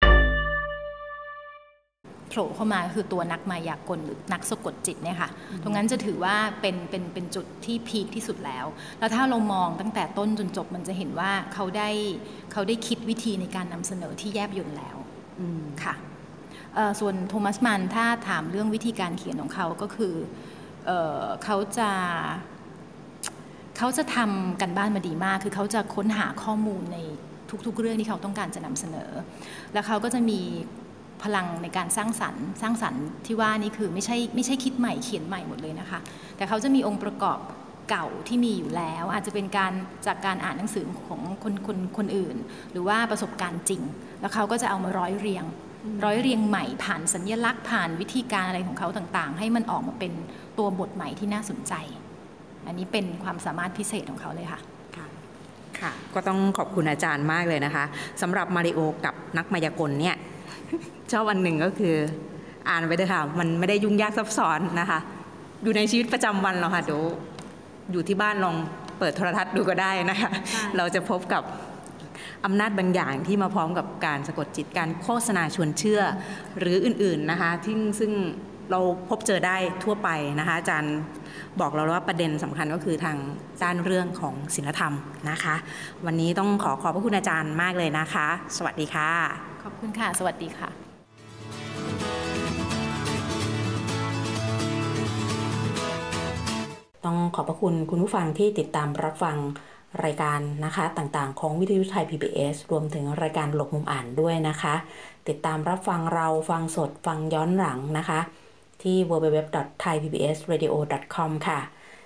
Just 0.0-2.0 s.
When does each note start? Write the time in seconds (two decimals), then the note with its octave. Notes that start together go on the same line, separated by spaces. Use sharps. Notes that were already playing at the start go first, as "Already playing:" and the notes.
0.03 G#1 D5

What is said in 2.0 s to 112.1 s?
โผล่เข้ามาคือตัวนักมายากลหรือนักสะกดจิตเนี่ยค่ะตรงนั้นจะถือว่าเป็นเป็นเป็นจุดที่พีคที่สุดแล้วแล้วถ้าเรามองตั้งแต่ต้นจนจบมันจะเห็นว่าเขาได้เขาได้คิดวิธีในการนำเสนอที่แยบยลแล้วค่ะส่วนโทมัสมันถ้าถามเรื่องวิธีการเขียนของเขาก็คือเอเขาจะเขาจะทำกันบ้านมาดีมาก คือเขาจะค้นหาข้อมูลในทุกๆเรื่องที่เขาต้องการจะนำเสนอแล้วเขาก็จะมีพลังในการสร้างสรรค์ สร้างสรรค์ที่ว่านี่คือไม่ใช่ไม่ใช่คิดใหม่เขียนใหม่หมดเลยนะคะแต่เขาจะมีองค์ประกอบเก่าที่มีอยู่แล้ว อาจจะเป็นการจากการอ่านหนังสือของคนคนคนอื่นหรือว่าประสบการณ์จริงแล้วเขาก็จะเอามาร้อยเรียงร้อยเรียงใหม่ผ่านสัญญลักษณ์ผ่านวิธีการอะไรของเขาต่างๆ ให้มันออกมาเป็นตัวบทใหม่ที่น่าสนใจอันนี้เป็นความสามารถพิเศษของเขาเลยค่ะค่ะก็ต้องขอบคุณอาจารย์มากเลยนะคะสำหรับมาริโอกับนักมายากลเนี่ยชอบวันหนึ่งก็คืออ่านไปเลยค่ะ มันไม่ได้ยุ่งยากซับซ้อนนะคะอยู่ในชีวิตประจำวันเราค่ะเดี๋ยวอยู่ที่บ้านลองเปิดโทรทัศน์ดูก็ได้นะคะเราจะพบกับอำนาจบางอย่างที่มาพร้อมกับการสะกดจิตการโฆษณาชวนเชื่อหรืออื่นๆนะคะที่ซึ่งเราพบเจอได้ทั่วไปนะคะอาจารย์บอกเราว่าประเด็นสำคัญก็คือทางด้านเรื่องของศิลธรรมนะคะวันนี้ต้องขอขอบพระคุณอาจารย์มากเลยนะคะ สวัสดีค่ะขอบคุณค่ะ สวัสดีค่ะต้องขอบพระคุณคุณผู้ฟังที่ติดตามรับฟัง รายการนะคะต่างๆ ของวิทยุไทย PBS รวมถึงรายการหลบมุมอ่านด้วยนะคะ ติดตามรับฟังเราฟังสดฟังย้อนหลังนะคะ ที่ www.thaipbsradio.com ค่ะ